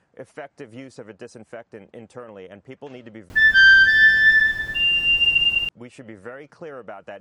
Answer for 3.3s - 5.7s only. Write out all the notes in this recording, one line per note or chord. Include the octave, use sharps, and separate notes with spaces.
A6
G6
A6
F7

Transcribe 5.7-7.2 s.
We should be very clear about that.